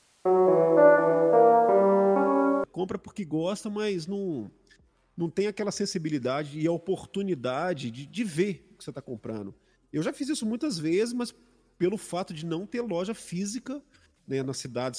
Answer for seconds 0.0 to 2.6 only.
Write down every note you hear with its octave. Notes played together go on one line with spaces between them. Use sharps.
F#3
E3
D4
E3
A#3
G3
C#4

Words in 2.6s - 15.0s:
Compra porque gosta, mas não, não tem aquela sensibilidade e a oportunidade de, de ver o que você está comprando. Eu já fiz isso muitas vezes, mas pelo fato de não ter loja física né, nas cidades